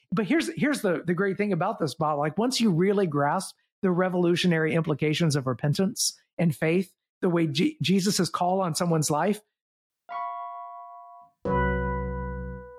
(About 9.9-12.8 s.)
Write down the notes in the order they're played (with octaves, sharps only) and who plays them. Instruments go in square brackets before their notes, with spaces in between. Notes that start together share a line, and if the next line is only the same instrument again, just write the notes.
[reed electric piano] F5 B5 C#6
[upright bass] C2 F3 [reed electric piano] C3 F#3 [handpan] B4